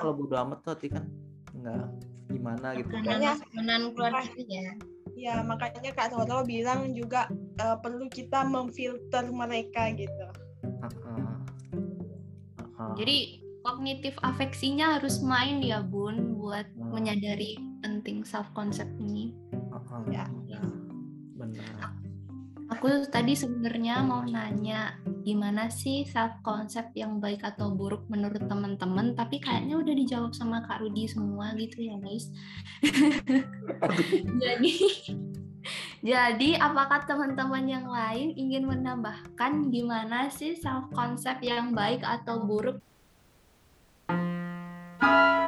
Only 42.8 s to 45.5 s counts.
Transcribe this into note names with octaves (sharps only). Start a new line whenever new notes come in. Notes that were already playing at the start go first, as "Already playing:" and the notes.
F3
F#2 E5 G#5 B5 D#6 F6